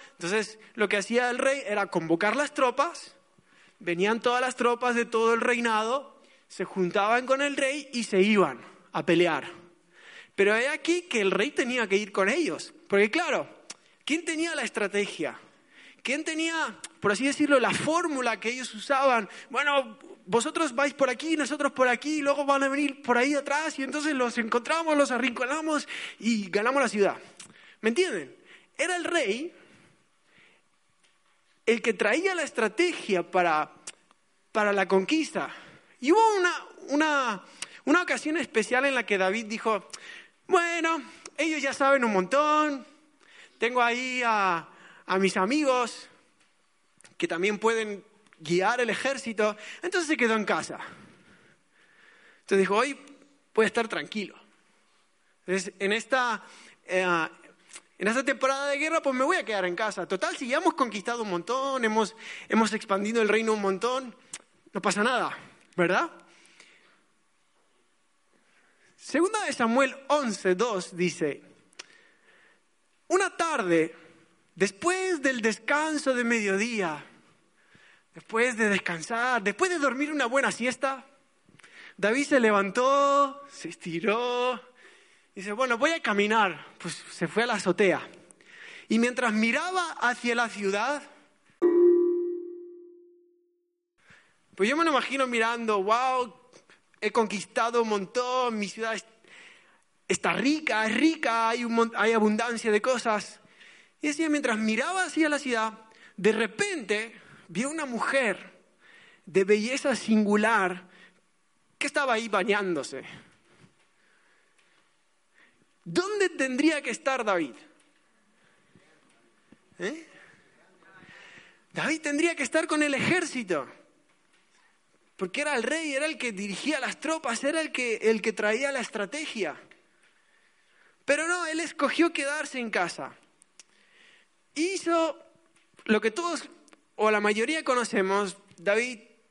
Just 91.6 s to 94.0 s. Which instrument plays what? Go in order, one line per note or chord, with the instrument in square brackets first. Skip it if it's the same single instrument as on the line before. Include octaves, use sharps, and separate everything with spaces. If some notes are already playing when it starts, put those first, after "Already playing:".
[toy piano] D#4 F4 G4 G#4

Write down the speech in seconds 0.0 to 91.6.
Entonces lo que hacía el rey era convocar las tropas. Venían todas las tropas de todo el reinado, se juntaban con el rey y se iban a pelear. Pero hay aquí que el rey tenía que ir con ellos. Porque claro, ¿quién tenía la estrategia? ¿Quién tenía, por así decirlo, la fórmula que ellos usaban? Bueno, vosotros vais por aquí, nosotros por aquí, y luego van a venir por ahí atrás y entonces los encontramos, los arrinconamos y ganamos la ciudad. ¿Me entienden? Era el rey el que traía la estrategia para, para la conquista. Y hubo una, una, una ocasión especial en la que David dijo, bueno, ellos ya saben un montón, tengo ahí a, a mis amigos que también pueden guiar el ejército. Entonces se quedó en casa. Entonces dijo, hoy voy a estar tranquilo. Entonces, en esta, eh, en esta temporada de guerra, pues me voy a quedar en casa. Total, si ya hemos conquistado un montón, hemos, hemos expandido el reino un montón, no pasa nada, ¿verdad? Segunda de Samuel 11, 2 dice, una tarde, después del descanso de mediodía, Después de descansar, después de dormir una buena siesta, David se levantó, se estiró, y dice, bueno, voy a caminar. Pues se fue a la azotea. Y mientras miraba hacia la ciudad,